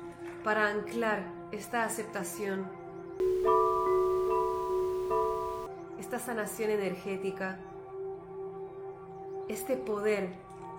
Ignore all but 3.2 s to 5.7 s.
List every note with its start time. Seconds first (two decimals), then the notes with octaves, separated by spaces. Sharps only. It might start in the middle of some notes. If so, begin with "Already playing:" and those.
Already playing: F#4 A4
3.44 A4 E5 B5 D6
3.86 F#4
4.27 A4 E5 B5 D6
4.69 F#4
5.10 A4 E5 B5 D6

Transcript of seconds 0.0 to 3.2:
para anclar esta aceptación